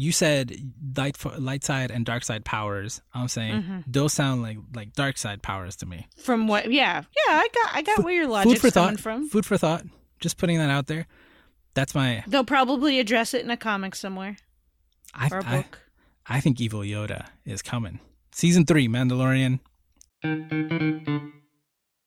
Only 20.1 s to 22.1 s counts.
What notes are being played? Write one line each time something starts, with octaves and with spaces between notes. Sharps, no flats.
D#3
D#3
E3
D#3
D3